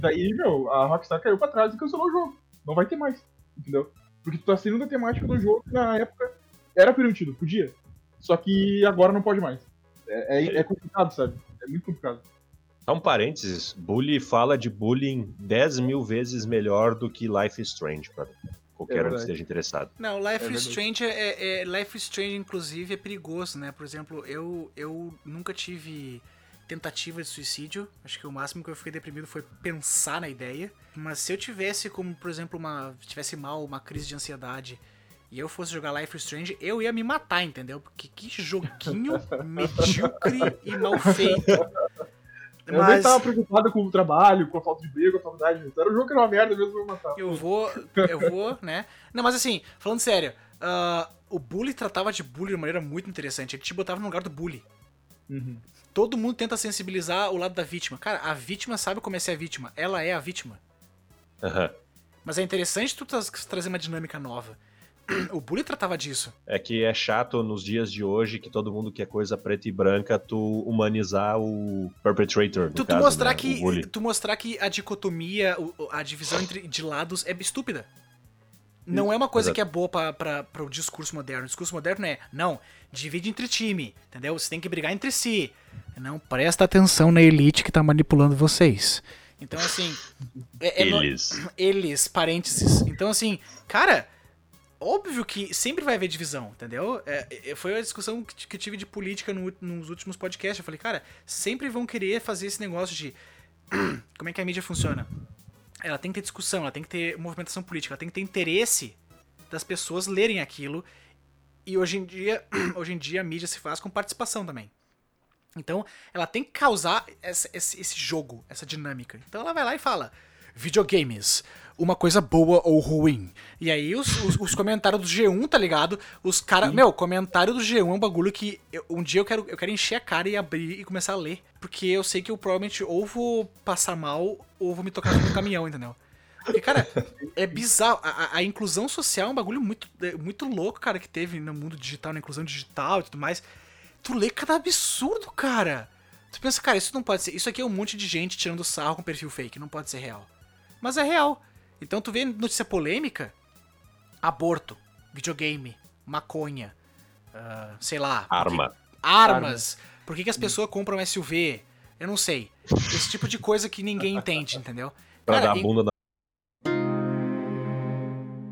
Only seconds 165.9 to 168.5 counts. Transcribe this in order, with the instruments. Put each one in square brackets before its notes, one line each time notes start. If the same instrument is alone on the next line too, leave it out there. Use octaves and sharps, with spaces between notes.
[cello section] C3 G#3 [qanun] D#4 F4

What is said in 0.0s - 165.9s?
daí, meu, a Rockstar caiu pra trás e cancelou o jogo. Não vai ter mais, entendeu? Porque tu tá sendo a temática do jogo que na época era permitido, podia. Só que agora não pode mais. É, é, é complicado, sabe? É muito complicado. Só um parênteses, Bully fala de bullying 10 mil vezes melhor do que Life is Strange, pra qualquer é um que esteja interessado. Não, Life é is Strange é, é, Life is Strange, inclusive, é perigoso, né? Por exemplo, eu, eu nunca tive tentativa de suicídio. Acho que o máximo que eu fiquei deprimido foi pensar na ideia. Mas se eu tivesse, como, por exemplo, uma. tivesse mal, uma crise de ansiedade e eu fosse jogar Life is Strange, eu ia me matar, entendeu? Porque que joguinho medíocre e mal feito. Eu Mas... nem tava preocupado com o trabalho, com a falta de briga, com a faculdade. Então era um jogo que era uma merda mesmo pra me matar. Eu vou, eu vou, né? Não, mas assim, falando sério, uh, o bully tratava de bully de uma maneira muito interessante. Ele te botava no lugar do bully. Uhum. Todo mundo tenta sensibilizar o lado da vítima. Cara, a vítima sabe como é ser a vítima. Ela é a vítima. Uhum. Mas é interessante tu tra trazer uma dinâmica nova. O bully tratava disso. É que é chato nos dias de hoje que todo mundo quer coisa preta e branca, tu humanizar o perpetrator. Tu, caso, tu mostrar né? que tu mostrar que a dicotomia, a divisão entre, de lados é estúpida. Não é uma coisa Exato. que é boa para o discurso moderno. O discurso moderno é, não, divide entre time, entendeu? Você tem que brigar entre si. Não, presta atenção na elite que tá manipulando vocês. Então, assim. É, é eles. No... Eles, parênteses. Então, assim, cara, óbvio que sempre vai haver divisão, entendeu? É, é foi a discussão que, tive de política no, nos últimos podcasts. Eu falei, cara, sempre vão querer fazer esse negócio de como é que a mídia funciona. Ela tem que ter discussão, ela tem que ter movimentação política, ela tem que ter interesse das pessoas lerem aquilo. E hoje em dia, hoje em dia a mídia se faz com participação também. Então, ela tem que causar esse, esse, esse jogo, essa dinâmica. Então ela vai lá e fala: videogames, uma coisa boa ou ruim. E aí os, os, os comentários do G1, tá ligado? Os caras. Meu, comentário do G1 é um bagulho que eu, um dia eu quero, eu quero encher a cara e abrir e começar a ler. Porque eu sei que eu provavelmente ou vou passar mal ou vou me tocar no caminhão, entendeu? Porque, cara, é bizarro. A, a, inclusão social é um bagulho muito, é, muito louco, cara, que teve no mundo digital, na inclusão digital e tudo mais. Tu lê cada absurdo, cara. Tu pensa, cara, isso não pode ser. Isso aqui é um monte de gente tirando sarro com perfil fake, não pode ser real mas é real. Então tu vê notícia polêmica, aborto, videogame, maconha, uh, sei lá. Arma. Porque, armas. Arma. Por que, que as pessoas compram SUV? Eu não sei. Esse tipo de coisa que ninguém entende, entendeu? Pra cara, dar a bunda na